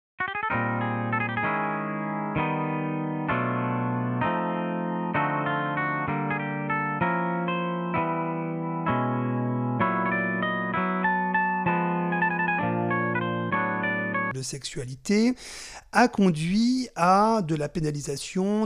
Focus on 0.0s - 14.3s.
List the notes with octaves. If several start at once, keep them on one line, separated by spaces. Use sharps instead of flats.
F#4
G4
G#4
A4
A#2 G3 C4 D#4 A#4
G#4
A4
G#4
G4
G#4
D#3 G#3 C#4 E4
D#3 G3 B3 D#4
B2 F#3 A3 D4 F4
F3 A3 C4 D#4
D3 F3 A3 C4 D#4 F#4
F4
F#4
D3 G3 A#3
G#4
G4
A4
F3 A#3 C#4 E4 A#4
C5
E3 G3 B3 E4
B2 G#3 C#4 E4
A#2 F#3 B3 E4 C#5
C#5
D5
D#5
F#3 B3 E4
A5
A5
F3 G#3 B3 A5
G#5
A5
G#5
A5
G#5
A#2 F3 A3 D4 D5
C#5
B4
C5
A2 F#3 B3 D4 C#5
D5
C#5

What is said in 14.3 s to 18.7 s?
de sexualité, a conduit à de la pénalisation,